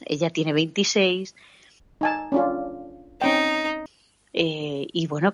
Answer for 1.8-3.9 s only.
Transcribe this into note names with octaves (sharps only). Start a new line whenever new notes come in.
D#4 G#5 A5
C#4 D4 F4
C4 C#4 D#4 G5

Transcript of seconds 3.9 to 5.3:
eh, y bueno,